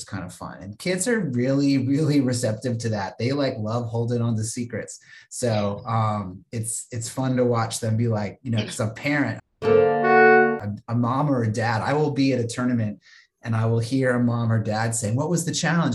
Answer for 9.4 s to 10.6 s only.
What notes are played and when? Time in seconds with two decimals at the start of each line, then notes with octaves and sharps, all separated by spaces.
9.62 D3 A#3 A4
10.04 F#4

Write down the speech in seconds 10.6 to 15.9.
a, a mom or a dad i will be at a tournament and I will hear a mom or dad saying, What was the challenge?